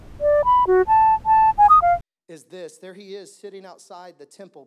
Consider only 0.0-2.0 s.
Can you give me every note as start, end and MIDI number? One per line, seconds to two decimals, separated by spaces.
0.21 0.42 74
0.45 0.64 83
0.67 0.82 66
0.88 1.15 81
1.26 1.50 81
1.58 1.67 80
1.70 1.79 87
1.82 1.93 77